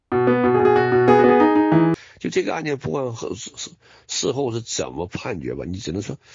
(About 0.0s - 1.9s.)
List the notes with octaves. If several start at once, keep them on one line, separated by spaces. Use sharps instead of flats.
B2
B3
B2
G#4
B2
G#4
B2 F#4
B2
B3 G#4
F#4
B3 G#4
D#4
D#4
E3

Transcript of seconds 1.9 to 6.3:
就这个案件，不管事事事后是怎么判决吧，你只能说，